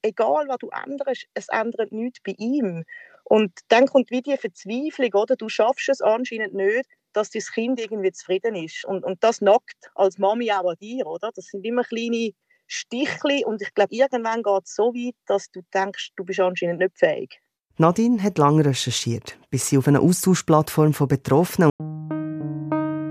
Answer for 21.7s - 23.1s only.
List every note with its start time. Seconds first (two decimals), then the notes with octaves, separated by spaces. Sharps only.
21.80 D#3
22.11 D#4
22.41 D3
22.72 D#4